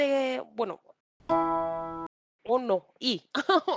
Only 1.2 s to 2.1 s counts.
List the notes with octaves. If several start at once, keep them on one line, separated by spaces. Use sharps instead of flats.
E3 E4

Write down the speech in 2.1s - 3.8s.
o no, y